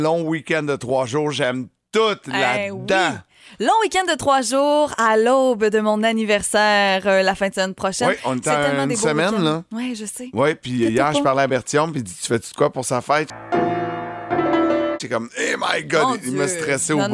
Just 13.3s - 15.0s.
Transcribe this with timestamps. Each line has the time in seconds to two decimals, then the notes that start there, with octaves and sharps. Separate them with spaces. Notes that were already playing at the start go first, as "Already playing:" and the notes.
Already playing: A1 A2
13.52 A1 A2 E3 F4
14.31 D2 D3 F4
14.38 E4
14.46 D4
14.53 E4
14.70 D4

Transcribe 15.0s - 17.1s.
J'ai comme, hey my God, il m'a stressé au non, bout.